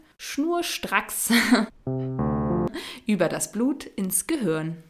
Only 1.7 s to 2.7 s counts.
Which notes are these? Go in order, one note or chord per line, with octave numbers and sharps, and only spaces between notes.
C3
D2
F3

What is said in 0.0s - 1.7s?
schnurstracks